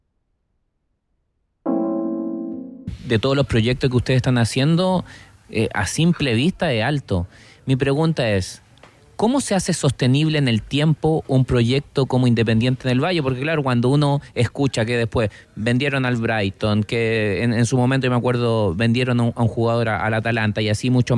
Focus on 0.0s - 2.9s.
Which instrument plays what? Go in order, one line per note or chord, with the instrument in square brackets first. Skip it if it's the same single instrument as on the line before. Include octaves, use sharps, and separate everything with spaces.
[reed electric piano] F#3 A3 A#3 C4 C#4 E4